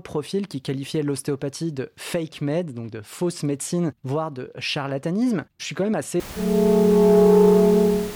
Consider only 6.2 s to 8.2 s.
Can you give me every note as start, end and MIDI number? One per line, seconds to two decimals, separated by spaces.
6.37 8.10 54
6.37 8.10 57
6.37 8.10 68